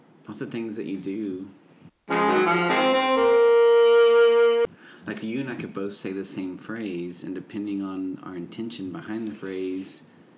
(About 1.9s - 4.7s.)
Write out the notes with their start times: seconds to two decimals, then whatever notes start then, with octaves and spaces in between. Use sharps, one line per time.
2.10 C#3 F3 G#3
2.28 D#3 F#3
2.46 F3
2.70 D#3 G#3 C4
2.94 C4
3.17 A#3